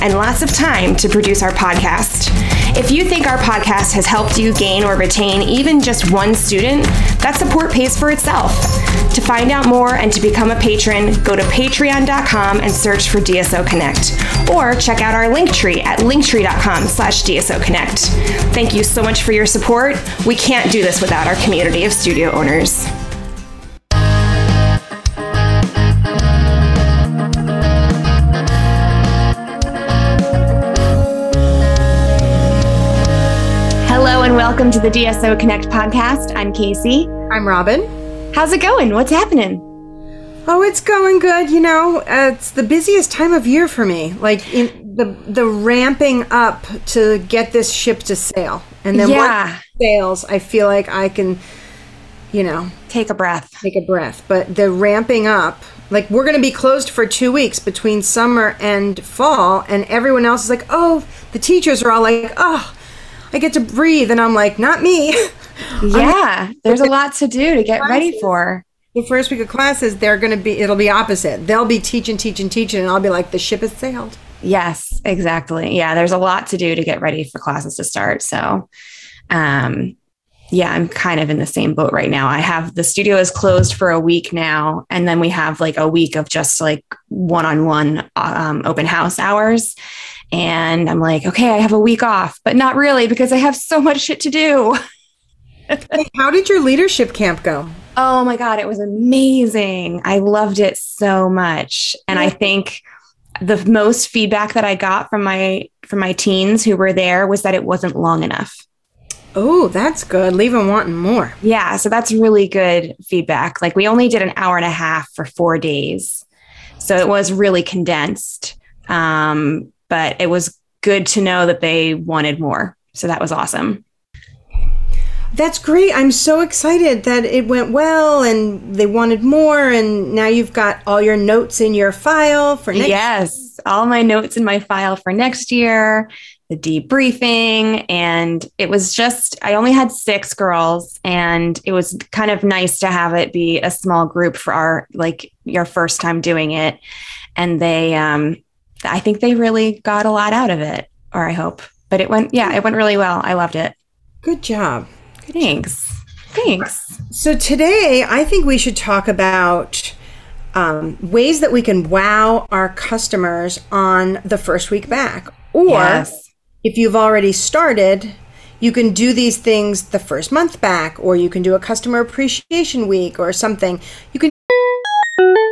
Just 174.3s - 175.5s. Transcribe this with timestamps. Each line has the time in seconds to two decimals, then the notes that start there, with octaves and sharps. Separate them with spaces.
174.50 B4
174.85 G#5
175.03 A#6
175.19 F#4
175.36 A4